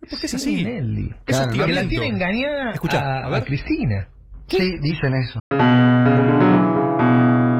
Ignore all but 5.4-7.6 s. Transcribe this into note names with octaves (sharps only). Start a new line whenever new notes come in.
C#3
B2
C#3
C#3
D3
F#3
E3
C#3
B2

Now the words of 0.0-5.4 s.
¿Por qué es así? Que la tiene engañada Escuchá, a, a ver. Sí, dicen eso.